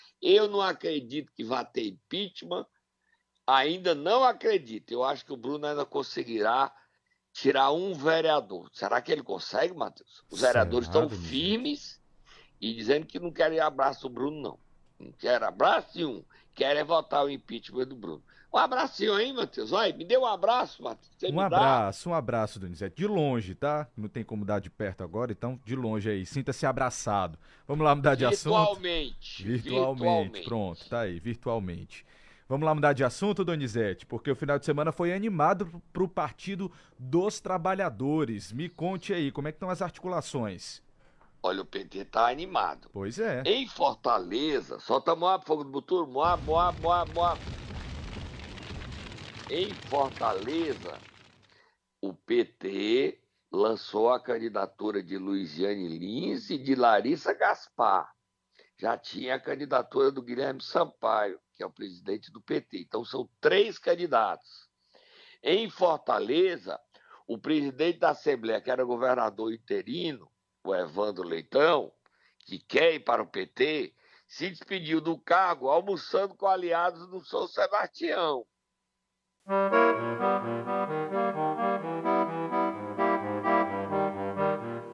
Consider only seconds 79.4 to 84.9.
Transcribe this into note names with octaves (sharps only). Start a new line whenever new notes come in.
G3
A#3 E4 A#4 C#5
A#2
G3 B3
A#2
G3 B3
D#3
G3 A#3
D#3
G3 A#3
E3
G3 B3 E4
E3
G3 B3 E4
G#2
G3 A#3 E4 G4
G#2
G3 A#3 E4 G4
G2
D#3 G3
G2
D#3 G3
A#2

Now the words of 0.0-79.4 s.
Eu não acredito que vá ter impeachment, ainda não acredito. Eu acho que o Bruno ainda conseguirá tirar um vereador. Será que ele consegue, Matheus? Os vereadores estão firmes e dizendo que não querem abraço do Bruno, não. Não querem abraço nenhum. Querem votar o impeachment do Bruno. Um abracinho aí, Matheus. Vai, me dê um abraço, Matheus. um abraço, dá? um abraço, Donizete. De longe, tá? Não tem como dar de perto agora, então de longe aí. Sinta-se abraçado. Vamos lá mudar de assunto? Virtualmente. Virtualmente. Pronto, tá aí, virtualmente. Vamos lá mudar de assunto, Donizete, porque o final de semana foi animado para o Partido dos Trabalhadores. Me conte aí, como é que estão as articulações? Olha, o PT tá animado. Pois é. Em Fortaleza, solta Moab, fogo do Buturo, Moab, Moab, Moab, Moab. Em Fortaleza, o PT lançou a candidatura de Luiziane Lins e de Larissa Gaspar. Já tinha a candidatura do Guilherme Sampaio que é o presidente do PT. Então são três candidatos. Em Fortaleza, o presidente da Assembleia, que era governador interino, o Evandro Leitão, que quer ir para o PT, se despediu do cargo almoçando com aliados do São Sebastião.